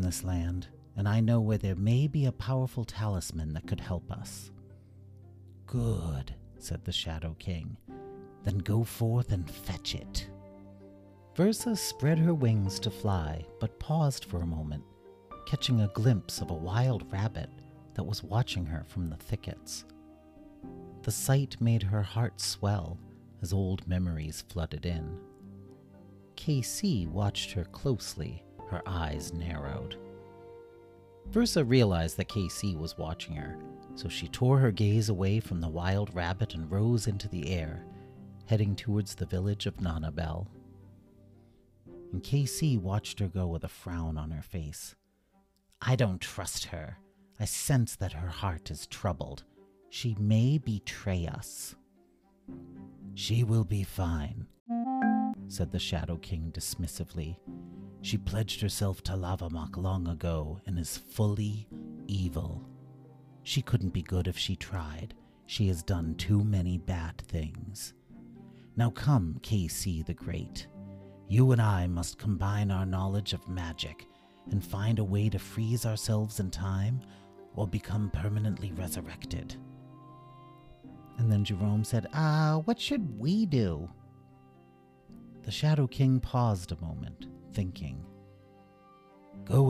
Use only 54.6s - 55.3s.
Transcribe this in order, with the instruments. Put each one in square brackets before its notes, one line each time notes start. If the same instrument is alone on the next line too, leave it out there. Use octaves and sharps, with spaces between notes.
[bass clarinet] A#3
C4
[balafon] A3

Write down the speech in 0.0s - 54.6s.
this land, and I know where there may be a powerful talisman that could help us. Good, said the Shadow King. Then go forth and fetch it. Versa spread her wings to fly, but paused for a moment, catching a glimpse of a wild rabbit that was watching her from the thickets. The sight made her heart swell as old memories flooded in. KC watched her closely, her eyes narrowed. Versa realized that KC was watching her, so she tore her gaze away from the wild rabbit and rose into the air, heading towards the village of Nanabel and KC watched her go with a frown on her face. I don't trust her. I sense that her heart is troubled. She may betray us. She will be fine,